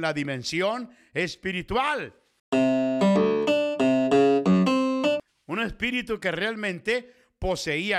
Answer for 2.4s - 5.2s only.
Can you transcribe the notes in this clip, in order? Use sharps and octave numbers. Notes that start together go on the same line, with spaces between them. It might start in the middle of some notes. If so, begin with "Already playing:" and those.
C3
G3
D2
D4
C3
C#3
F#2
C4
D4